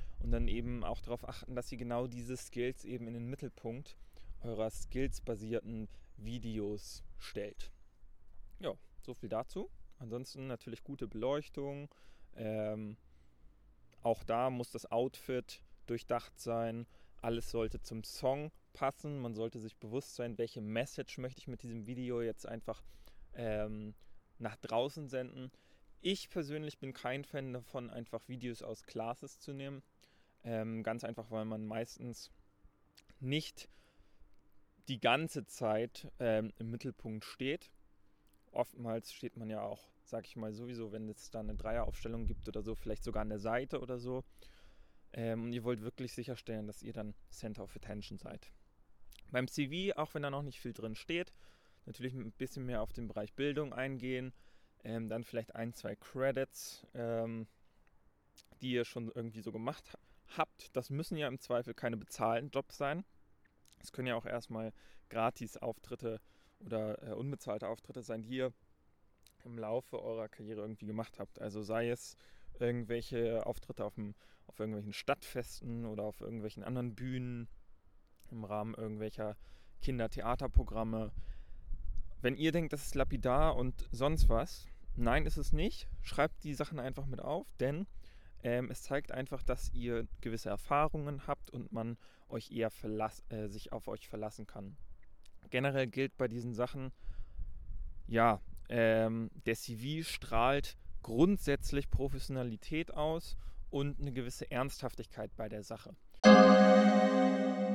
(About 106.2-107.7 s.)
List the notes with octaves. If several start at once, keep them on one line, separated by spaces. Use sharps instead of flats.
G3 G#3 C4 C5 D#5 F#5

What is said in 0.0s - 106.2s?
und dann eben auch darauf achten, dass ihr genau diese Skills eben in den Mittelpunkt eurer skillsbasierten Videos stellt. Ja, so viel dazu. Ansonsten natürlich gute Beleuchtung. Ähm, auch da muss das Outfit durchdacht sein. Alles sollte zum Song passen. Man sollte sich bewusst sein, welche Message möchte ich mit diesem Video jetzt einfach ähm, nach draußen senden. Ich persönlich bin kein Fan davon, einfach Videos aus Classes zu nehmen. Ähm, ganz einfach, weil man meistens nicht die ganze Zeit ähm, im Mittelpunkt steht. Oftmals steht man ja auch sag ich mal, sowieso, wenn es da eine Dreieraufstellung gibt oder so, vielleicht sogar an der Seite oder so. Ähm, und ihr wollt wirklich sicherstellen, dass ihr dann Center of Attention seid. Beim CV, auch wenn da noch nicht viel drin steht, natürlich ein bisschen mehr auf den Bereich Bildung eingehen. Ähm, dann vielleicht ein, zwei Credits, ähm, die ihr schon irgendwie so gemacht habt. Das müssen ja im Zweifel keine bezahlten Jobs sein. Es können ja auch erstmal Gratis-Auftritte oder äh, unbezahlte Auftritte sein, die ihr im Laufe eurer Karriere irgendwie gemacht habt. Also sei es irgendwelche Auftritte auf, dem, auf irgendwelchen Stadtfesten oder auf irgendwelchen anderen Bühnen im Rahmen irgendwelcher Kindertheaterprogramme. Wenn ihr denkt, das ist lapidar und sonst was, nein, ist es nicht. Schreibt die Sachen einfach mit auf, denn ähm, es zeigt einfach, dass ihr gewisse Erfahrungen habt und man euch eher äh, sich auf euch verlassen kann. Generell gilt bei diesen Sachen, ja, ähm, der CV strahlt grundsätzlich Professionalität aus und eine gewisse Ernsthaftigkeit bei der Sache.